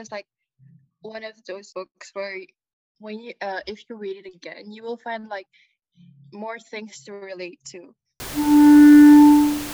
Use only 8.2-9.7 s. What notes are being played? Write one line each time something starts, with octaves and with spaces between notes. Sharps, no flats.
D4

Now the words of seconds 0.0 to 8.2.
is like one of those books where when you uh if you read it again, you will find like more things to relate to.